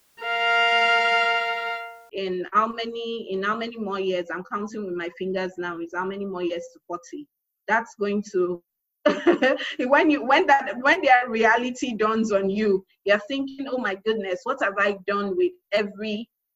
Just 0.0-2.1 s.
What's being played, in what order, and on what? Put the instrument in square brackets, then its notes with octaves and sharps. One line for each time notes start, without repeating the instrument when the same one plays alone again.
[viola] A#4 F5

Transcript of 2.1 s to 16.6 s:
in how many in how many more years I'm counting with my fingers now is how many more years to 40. That's going to when you when that when their reality dawns on you, you're thinking, oh my goodness, what have I done with every